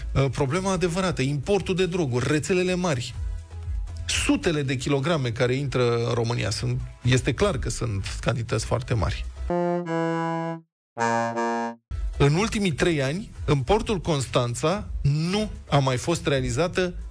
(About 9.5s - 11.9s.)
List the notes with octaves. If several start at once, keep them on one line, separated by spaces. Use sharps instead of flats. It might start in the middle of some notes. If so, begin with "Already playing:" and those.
Already playing: F3
E3
A#2
A#2